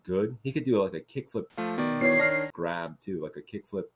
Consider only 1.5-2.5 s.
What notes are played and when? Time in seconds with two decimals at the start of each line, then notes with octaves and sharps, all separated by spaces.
1.57 F3 A3 F4
1.78 B2 D#3 D5
2.01 B2 E3 C#5 C7
2.20 D#3 D4 F6 A#6